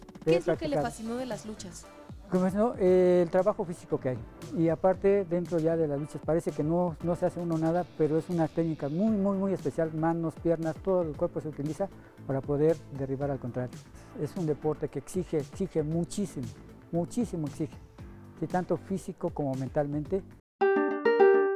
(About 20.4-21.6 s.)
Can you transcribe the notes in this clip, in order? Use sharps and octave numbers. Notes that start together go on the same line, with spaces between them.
G4
D4
D4
A#4
G4
D4